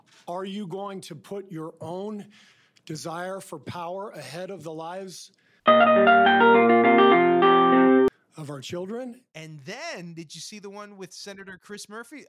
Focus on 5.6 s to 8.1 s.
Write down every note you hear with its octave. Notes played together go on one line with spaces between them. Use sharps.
A#2 D#5
F5
D#5
G3
F5
A#2 G5
A#4
A#3 F4
F4
C3 F4
G4
F3 F4
C3 G4
C4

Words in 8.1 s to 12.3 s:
of our children. And then, did you see the one with Senator Chris Murphy?